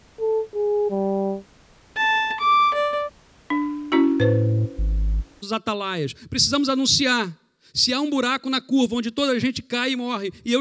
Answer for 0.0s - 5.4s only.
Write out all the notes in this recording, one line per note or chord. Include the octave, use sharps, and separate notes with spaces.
A4
G#4
G3
A5
D6
D5
D4
C#4 E4 F#4
A2 B4 C5
G#1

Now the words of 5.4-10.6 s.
os atalaias, precisamos anunciar. Se há um buraco na curva onde toda a gente cai e morre, e eu